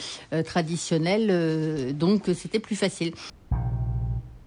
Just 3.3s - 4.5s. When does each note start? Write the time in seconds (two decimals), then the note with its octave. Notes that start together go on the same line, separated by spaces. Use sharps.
3.51 A#1 C3 D#3